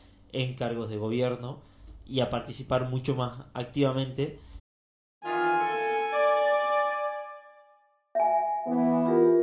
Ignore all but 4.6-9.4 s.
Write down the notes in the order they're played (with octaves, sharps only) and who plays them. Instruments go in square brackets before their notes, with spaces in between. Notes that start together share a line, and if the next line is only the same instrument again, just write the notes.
[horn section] D#3 E3 F4 [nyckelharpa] G#5
[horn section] A4
D5
[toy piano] E5 G#5
[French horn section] E3 B3
[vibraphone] F4 G4 A#4